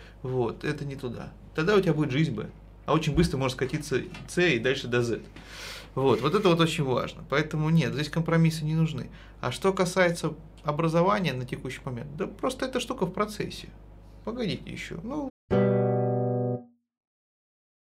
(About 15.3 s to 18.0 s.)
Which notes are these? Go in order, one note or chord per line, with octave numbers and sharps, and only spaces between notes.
B2 G3 B3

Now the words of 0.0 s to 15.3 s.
вот, это не туда. Тогда у тебя будет жизнь Б. А очень быстро может скатиться С и дальше до Z. Вот, вот это вот очень важно. Поэтому нет, здесь компромиссы не нужны. А что касается образования на текущий момент, да просто эта штука в процессе. Погодите еще. Ну,